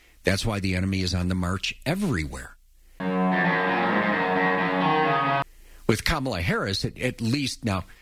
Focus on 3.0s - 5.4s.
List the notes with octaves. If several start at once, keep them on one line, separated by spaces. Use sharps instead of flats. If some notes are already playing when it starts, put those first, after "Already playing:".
Already playing: F#2
F2
F#2
A#2
F#2
G#2
G#2
F#2
F#2
F#2
D#3
C#3
C#3